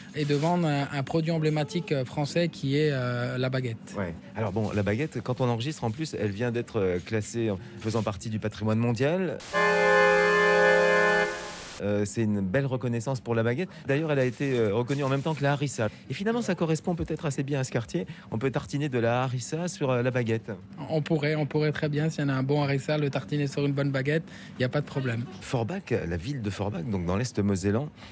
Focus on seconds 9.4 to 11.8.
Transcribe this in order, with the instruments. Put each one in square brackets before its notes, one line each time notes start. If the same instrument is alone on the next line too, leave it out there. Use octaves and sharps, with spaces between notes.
[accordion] F3 G#3 C5 D5 G#5 F#6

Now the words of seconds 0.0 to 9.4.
et de vendre un, un produit emblématique euh, français qui est euh, la baguette. Ouais. Alors bon, la baguette, quand on enregistre, en plus, elle vient d'être euh, classée en faisant partie du patrimoine mondial.